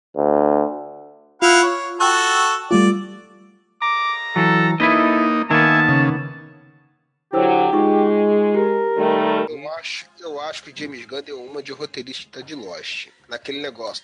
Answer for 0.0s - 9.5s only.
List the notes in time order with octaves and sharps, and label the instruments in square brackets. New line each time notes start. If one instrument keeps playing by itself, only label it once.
[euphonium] D2
[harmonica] E4 F5 F#5 [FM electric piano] F4
[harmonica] C#5
[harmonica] F#4 A4 [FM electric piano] G5 E6 F#6
[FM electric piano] G3 A3 F4 [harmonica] D5
[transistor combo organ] A#5 [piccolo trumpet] D6
[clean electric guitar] E3 F#3 [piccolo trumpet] A4
[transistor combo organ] A#3 D#4 [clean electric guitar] E4 B4 D#5 [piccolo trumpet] A4
[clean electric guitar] D#3 A#3 B3 [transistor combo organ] E5 G#5 [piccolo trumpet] A5
[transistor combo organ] C#3
[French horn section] D3 F#3 [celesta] E4 C5 E6 [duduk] G4
[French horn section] G#3 [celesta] D#4 F4 C#6
[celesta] G4 [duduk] A#4
[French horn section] D#3 G3 A3